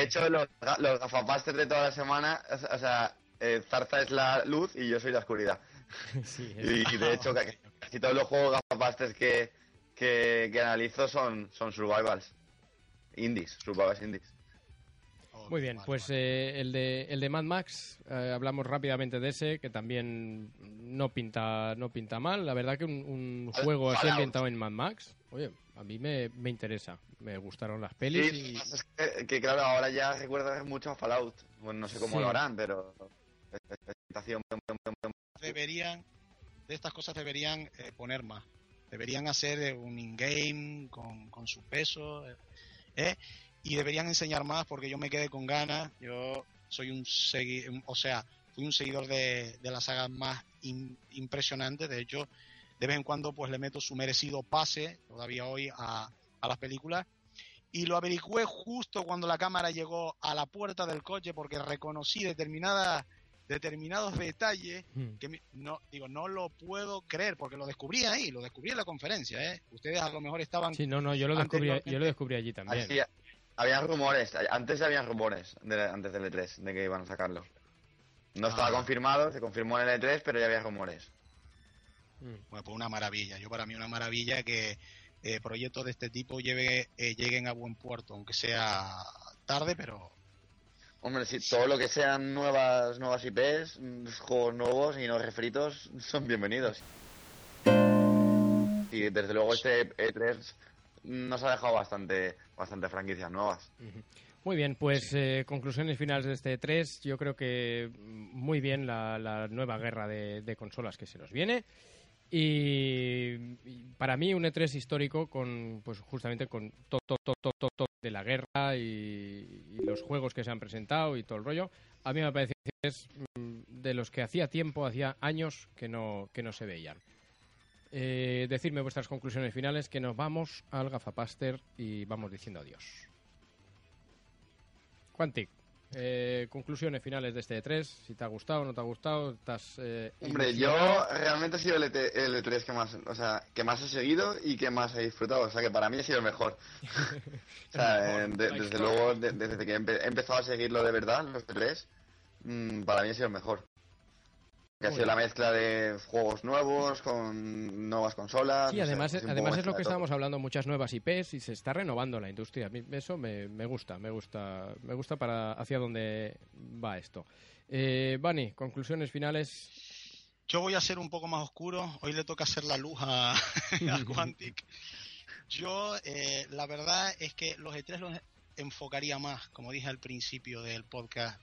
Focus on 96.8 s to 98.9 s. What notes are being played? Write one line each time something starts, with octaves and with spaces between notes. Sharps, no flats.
A#2 G#3 D4 C5